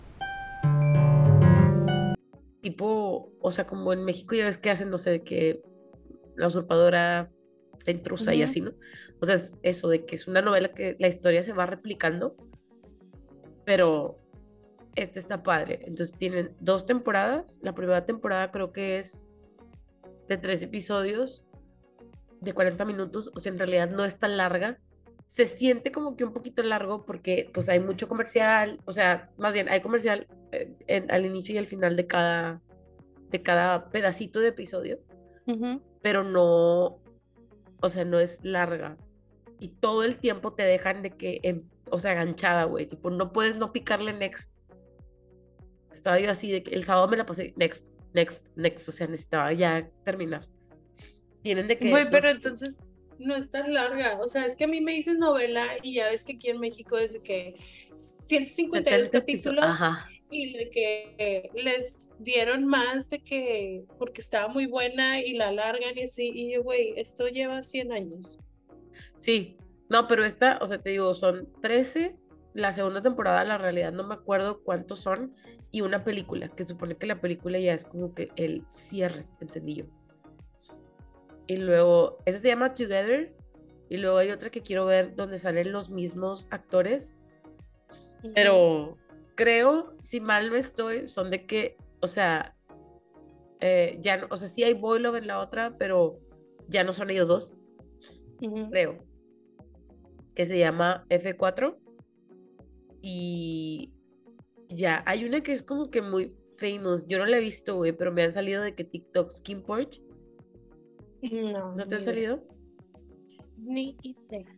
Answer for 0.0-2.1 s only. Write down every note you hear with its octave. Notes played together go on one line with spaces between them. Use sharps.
G5
D3
D7
B1
G#2
F2
G3
F#5